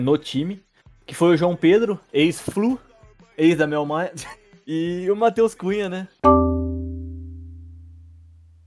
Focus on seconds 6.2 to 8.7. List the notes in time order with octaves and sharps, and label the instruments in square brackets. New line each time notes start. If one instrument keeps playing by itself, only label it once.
[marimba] E2 C4 G4 D5 A5 D6